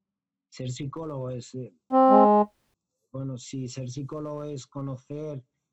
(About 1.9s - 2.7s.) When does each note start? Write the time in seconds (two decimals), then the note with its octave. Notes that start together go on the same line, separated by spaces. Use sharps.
1.92 C4
2.10 G#3